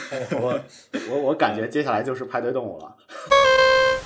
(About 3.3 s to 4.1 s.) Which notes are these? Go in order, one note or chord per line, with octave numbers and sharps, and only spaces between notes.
C#5
C5
C5